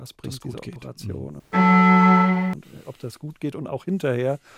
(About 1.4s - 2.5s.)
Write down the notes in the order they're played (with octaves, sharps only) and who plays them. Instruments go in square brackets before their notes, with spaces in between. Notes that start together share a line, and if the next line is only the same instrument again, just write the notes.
[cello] F#3 [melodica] A4